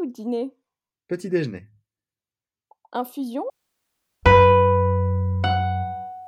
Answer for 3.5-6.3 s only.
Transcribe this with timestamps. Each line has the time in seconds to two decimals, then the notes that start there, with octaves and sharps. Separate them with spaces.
4.26 F#2 B4
5.44 F#5